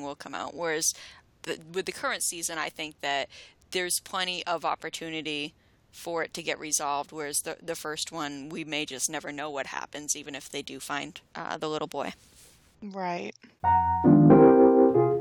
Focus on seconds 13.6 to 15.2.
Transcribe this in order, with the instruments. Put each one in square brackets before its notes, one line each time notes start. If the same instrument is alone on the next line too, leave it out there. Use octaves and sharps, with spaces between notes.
[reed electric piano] F2 F#5 A#5
D#3 F3 G#3 B3 D4 F4
C4 E4 G4 A#4 C5 G5
C3 F4 G#4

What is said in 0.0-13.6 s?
will come out. Whereas the, with the current season, I think that there's plenty of opportunity for it to get resolved. Whereas the the first one, we may just never know what happens, even if they do find uh, the little boy. right.